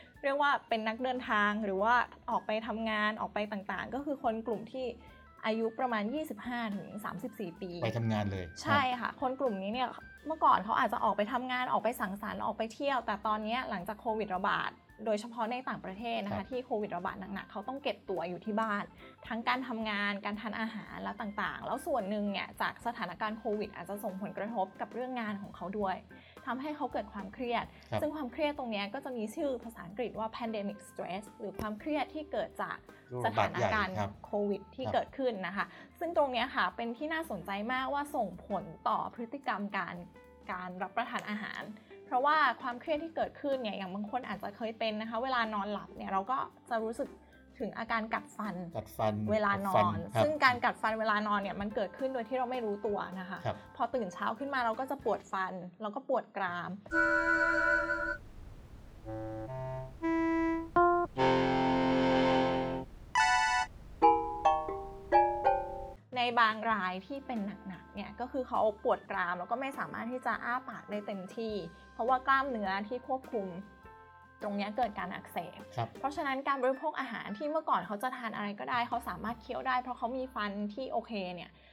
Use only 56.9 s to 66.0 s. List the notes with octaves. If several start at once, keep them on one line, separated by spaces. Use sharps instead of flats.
E4 D5 F6 F#6
A2
C3
E4
F4
F2 C3
F#5 A5 B5
E4 G4 A#4 G#5 B5
D#5 G5 A#5 C#6
G4
F4 D5 D#5 G#5 A#5
G4 C5 C#5 G5 A5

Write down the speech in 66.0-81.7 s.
ในบางรายที่เป็นหนักๆเนี่ยก็คือเขาปวดกรามแล้วก็ไม่สามารถที่จะอ้าปากได้เต็มที่เพราะว่ากล้ามเนื้อที่ควบคุมตรงเนี้ยเกิดการอักเสบครับเพราะฉะนั้นการบริโภคอาหารที่เมื่อก่อนเขาจะทานอะไรก็ได้ เขาสามารถเคี้ยวได้ เพราะเขามีฟันที่โอเคเนี่ย